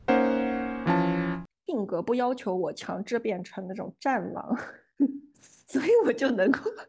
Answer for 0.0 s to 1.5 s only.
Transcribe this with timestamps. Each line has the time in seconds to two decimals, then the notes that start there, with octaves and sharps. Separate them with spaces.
0.08 A#3 C#4 D#4 C5 F#5
0.86 E3 F3 C#4 A5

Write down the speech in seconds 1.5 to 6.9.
性格，不要求我强制变成那种战狼，所以我就能够